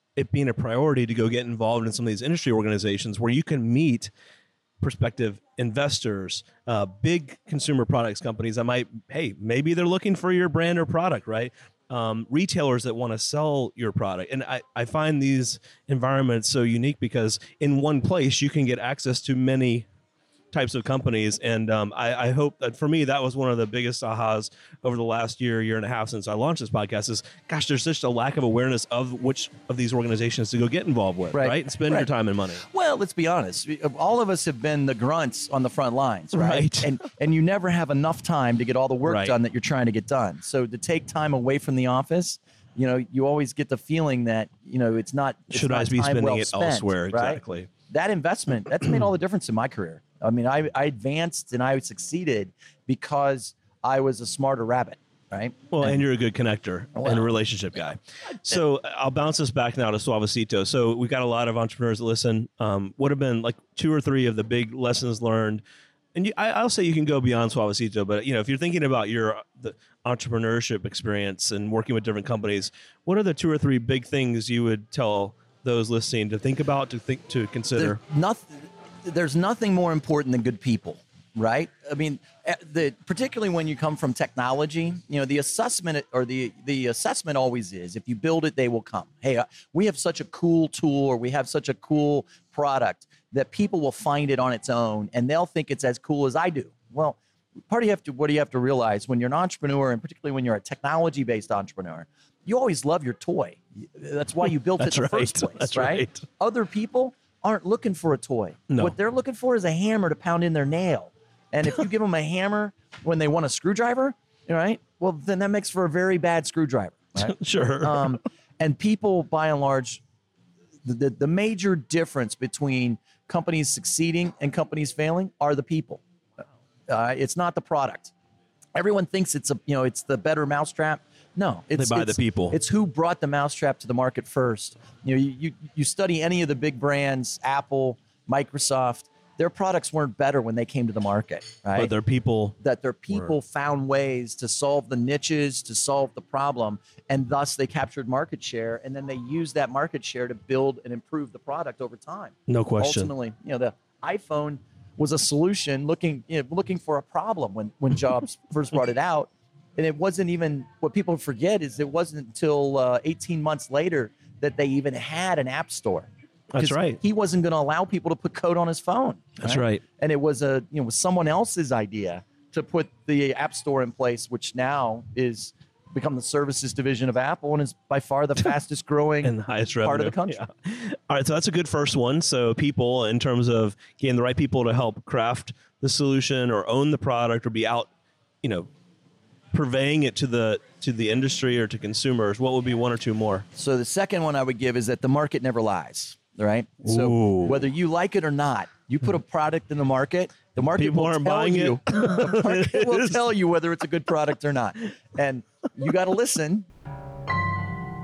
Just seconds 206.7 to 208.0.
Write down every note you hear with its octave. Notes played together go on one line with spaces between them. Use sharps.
C2 C#3
G2 E3 F3 C6 B6
F#5 A5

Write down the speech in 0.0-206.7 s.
it being a priority to go get involved in some of these industry organizations where you can meet prospective investors, uh, big consumer products companies that might, hey, maybe they're looking for your brand or product, right? Um, retailers that want to sell your product. And I, I find these environments so unique because in one place you can get access to many types of companies. And um, I, I hope that for me, that was one of the biggest ahas over the last year, year and a half since I launched this podcast is, gosh, there's such a lack of awareness of which of these organizations to go get involved with, Right. right? And spend your time and money. Well, let's be honest. All of us have been the grunts on the front lines, right? Right. And and you never have enough time to get all the work Right. done that you're trying to get done. So to take time away from the office, you know, you always get the feeling that you know it's not. it's Should not I be spending well it spent, elsewhere? right? Exactly. That investment that's made all the difference in my career. I mean, I, I advanced and I succeeded because I was a smarter rabbit, right? Well, and you're a good connector and a relationship guy. So I'll bounce this back now to Suavecito. So we've got a lot of entrepreneurs that listen. Um, what have been like two or three of the big lessons learned? And you, I, I'll say you can go beyond Suavecito, but you know if you're thinking about your the entrepreneurship experience and working with different companies, what are the two or three big things you would tell those listening to think about, to think, to consider? Nothing, there's nothing more important than good people, right? I mean, eh, the, particularly when you come from technology, you know, the assessment or the the assessment always is if you build it, they will come. Hey, uh, we have such a cool tool or we have such a cool product that people will find it on its own and they'll think it's as cool as I do. Well, part of you have to what do you have to realize when you're an entrepreneur and particularly when you're a technology based entrepreneur, you always love your toy. That's why you built it in the first place, right? right. Other people aren't looking for a toy. No. What they're looking for is a hammer to pound in their nail. And if you give them a hammer when they want a screwdriver, all right, well, then that makes for a very bad screwdriver. Right? sure. um, and people, by and large, the, the, the major difference between companies succeeding and companies failing are the people. Uh, it's not the product. Everyone thinks it's a you know it's the better mousetrap. No, it's buy the people. It's who brought the mousetrap to the market first. You know, you, you you study any of the big brands, Apple, Microsoft. Their products weren't better when they came to the market, right? but they're people. that their people found ways to solve the niches, to solve the problem, and thus they captured market share. And then they used that market share to build and improve the product over time. No question. Ultimately, you know, the iPhone was a solution looking you know, looking for a problem when when Jobs first brought it out. And it wasn't even what people forget is it wasn't until uh, 18 months later that they even had an app store. That's right. He wasn't going to allow people to put code on his phone. That's right. And it was a you know was someone else's idea to put the app store in place, which now is become the services division of Apple and is by far the fastest growing and the highest revenue. part of the country. Yeah. All right, so that's a good first one. So people, in terms of getting the right people to help craft the solution or own the product or be out, you know, purveying it to the to the industry or to consumers, what would be one or two more? So the second one I would give is that the market never lies. Right. So whether you like it or not, you put a product in the market, the market People will aren't tell buying you. it. the market will tell you whether it's a good product or not, and you got to listen.